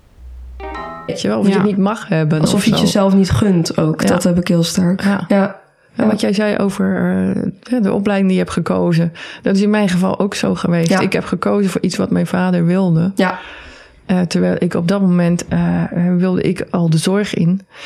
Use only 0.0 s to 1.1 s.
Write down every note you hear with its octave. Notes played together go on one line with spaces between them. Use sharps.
B1
D#4 G4
E2 G#4 C6 E6 A#6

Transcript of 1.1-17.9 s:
Weet je wel? Of je het niet mag hebben. alsof of je het zo. jezelf niet gunt ook. Ja. Dat heb ik heel sterk. Ja. Ja. Wat jij zei over eh, de opleiding die je hebt gekozen. Dat is in mijn geval ook zo geweest. Ja. Ik heb gekozen voor iets wat mijn vader wilde. Ja. Eh, terwijl ik op dat moment eh, wilde ik al de zorg in.